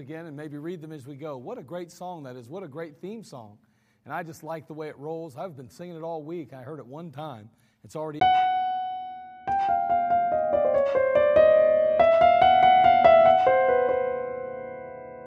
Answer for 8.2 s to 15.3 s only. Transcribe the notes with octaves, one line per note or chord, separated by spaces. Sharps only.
F#5
G5
F5
F5
F5
D#5
D5
C5
C#5
C5
D5
D#5
E5
F5
F#5
F#5
F5
E5
F#5
C5
B4
C5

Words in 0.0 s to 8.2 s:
again and maybe read them as we go. What a great song that is! What a great theme song! And I just like the way it rolls. I've been singing it all week. I heard it one time. It's already